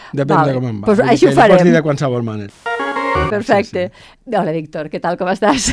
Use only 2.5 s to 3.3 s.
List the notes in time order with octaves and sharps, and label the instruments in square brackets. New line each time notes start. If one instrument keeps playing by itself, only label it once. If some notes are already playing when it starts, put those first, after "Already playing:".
[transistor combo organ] A#4 F5
C#4 G#4
C#4 A#4 C5
D#2 F#4 C#5 D6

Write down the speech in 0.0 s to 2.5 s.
depèn vale. de com em va. Pues Vull així ho farem. Pots dir de qualsevol manera.